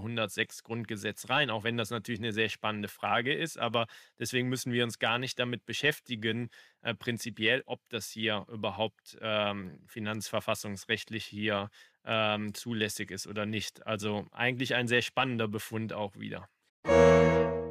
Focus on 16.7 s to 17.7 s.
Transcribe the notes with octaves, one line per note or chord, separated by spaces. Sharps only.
E2 E3 A#3 C#5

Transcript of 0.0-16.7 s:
106 Grundgesetz rein, auch wenn das natürlich eine sehr spannende Frage ist. Aber deswegen müssen wir uns gar nicht damit beschäftigen, äh, prinzipiell, ob das hier überhaupt ähm, finanzverfassungsrechtlich hier ähm, zulässig ist oder nicht. Also eigentlich ein sehr spannender Befund auch wieder.